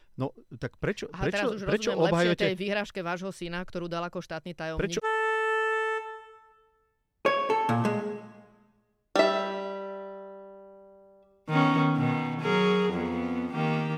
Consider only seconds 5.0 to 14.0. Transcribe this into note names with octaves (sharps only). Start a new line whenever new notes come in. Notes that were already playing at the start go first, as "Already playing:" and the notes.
A4
C#5
A4
A#2
G#3
G3 E5
D#3 B3 C#4
B2 D#3
F#3 G#4 A#4
F2 B3
D#3 A#3 G4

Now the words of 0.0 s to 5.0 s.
No, tak prečo, Aha, prečo, teraz už prečo rozumiem obhajujete... tej výhražke vášho syna, ktorú dal ako štátny tajomník, Prečo?